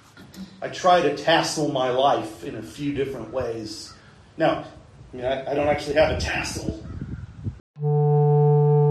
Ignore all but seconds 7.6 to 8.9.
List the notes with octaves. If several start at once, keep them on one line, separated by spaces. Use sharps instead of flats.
D3